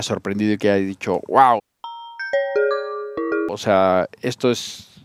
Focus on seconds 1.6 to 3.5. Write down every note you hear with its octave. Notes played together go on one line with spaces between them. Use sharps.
A#5
G6
C#5
G#4
D6
E4
G#4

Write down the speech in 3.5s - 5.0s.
o sea, esto es